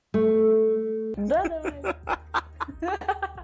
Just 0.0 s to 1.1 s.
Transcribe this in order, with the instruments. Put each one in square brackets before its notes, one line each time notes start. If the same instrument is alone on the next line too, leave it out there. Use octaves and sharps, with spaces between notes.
[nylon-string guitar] A3